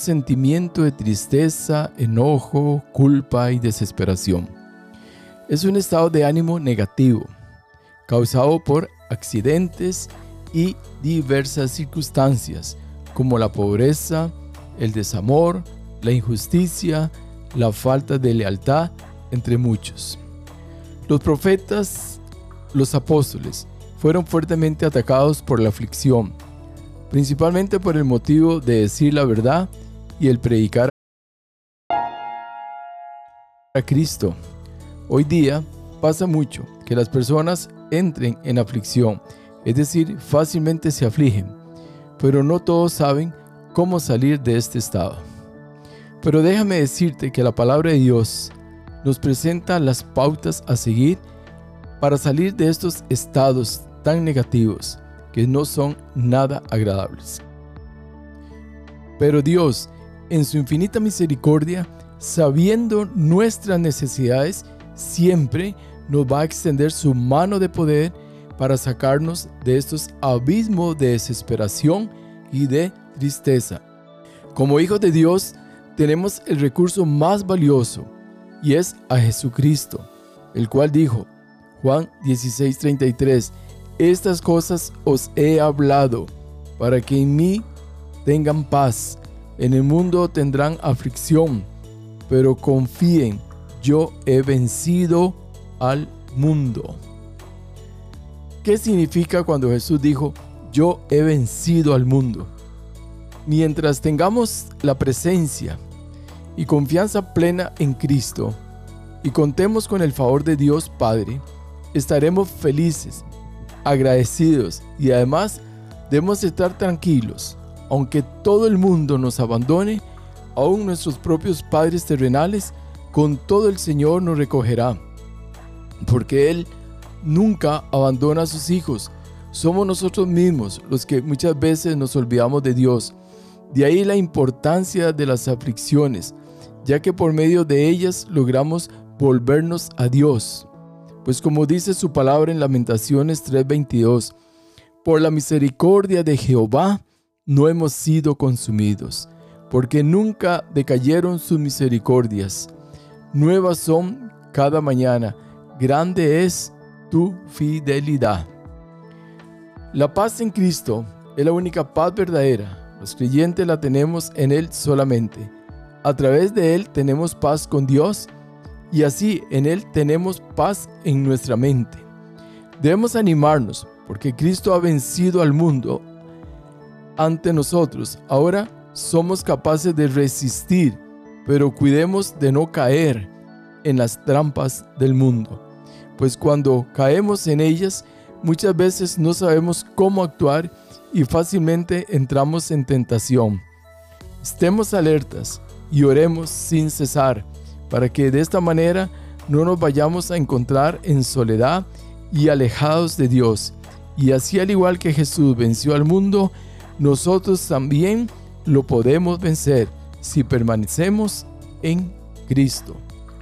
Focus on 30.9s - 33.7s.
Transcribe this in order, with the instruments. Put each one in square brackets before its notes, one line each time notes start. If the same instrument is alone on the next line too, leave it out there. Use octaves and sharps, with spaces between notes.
[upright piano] F5 G#5 A#5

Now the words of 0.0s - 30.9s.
sentimiento de tristeza, enojo, culpa y desesperación es un estado de ánimo negativo, causado por accidentes y diversas circunstancias, como la pobreza, el desamor, la injusticia, la falta de lealtad, entre muchos. Los profetas, los apóstoles, fueron fuertemente atacados por la aflicción, principalmente por el motivo de decir la verdad y el predicar